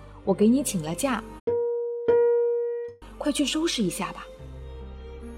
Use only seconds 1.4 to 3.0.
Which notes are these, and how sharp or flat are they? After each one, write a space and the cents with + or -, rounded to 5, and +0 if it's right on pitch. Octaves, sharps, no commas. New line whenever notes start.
A#4 +30
A#4 +30